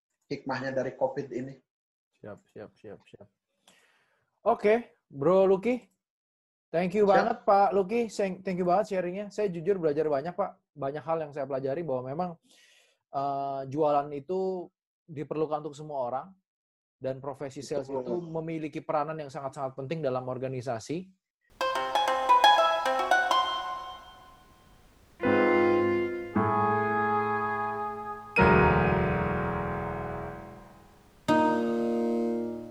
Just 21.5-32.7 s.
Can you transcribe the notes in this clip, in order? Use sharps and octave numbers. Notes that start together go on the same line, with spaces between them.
C5
C3
G#5
C4
B4
G#5
E5
C4
F#4
F#5
C6
G#2 C4 F4 B4
A2 G#4
E1 D2 F#3 A#4 D#7
A#2 D#4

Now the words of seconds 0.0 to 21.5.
hikmahnya dari COVID ini. Siap, siap, siap, siap. Oke, Bro Lucky. Thank you Siap. banget Pak Lucky. Thank you banget sharingnya. Saya jujur belajar banyak Pak. Banyak hal yang saya pelajari bahwa memang eh, jualan itu diperlukan untuk semua orang dan profesi sales itu memiliki peranan yang sangat-sangat penting dalam organisasi.